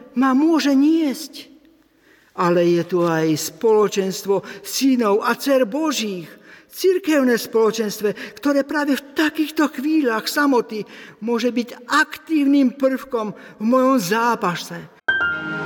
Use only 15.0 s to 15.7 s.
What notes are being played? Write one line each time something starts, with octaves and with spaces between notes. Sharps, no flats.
G6
F2 D#3 G#3 D#4 F6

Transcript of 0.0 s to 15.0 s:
ma môže niesť ale je tu aj spoločenstvo synov a dcer Božích, Cirkevné spoločenstve, ktoré práve v takýchto chvíľach samoty môže byť aktívnym prvkom v mojom zápase